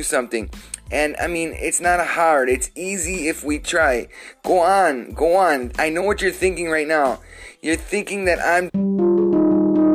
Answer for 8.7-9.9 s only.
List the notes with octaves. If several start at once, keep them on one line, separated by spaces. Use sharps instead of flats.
G3
F4
G#4
D#4
G3
D#4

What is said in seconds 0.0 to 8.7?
something. And I mean, it's not hard. It's easy if we try. Go on, go on. I know what you're thinking right now. You're thinking that I'm